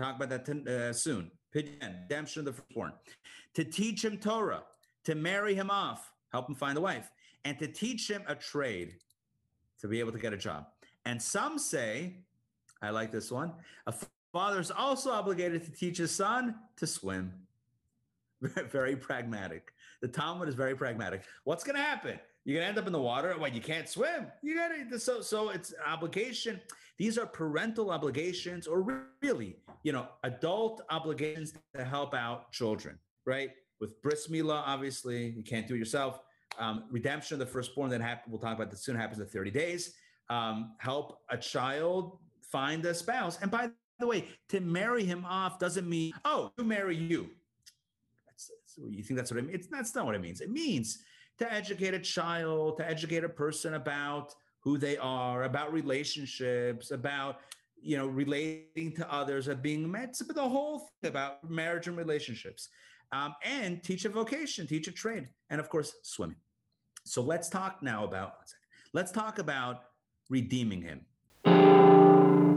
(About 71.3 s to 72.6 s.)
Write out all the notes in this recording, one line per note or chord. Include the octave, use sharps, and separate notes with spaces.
D3 F3 G4 G#4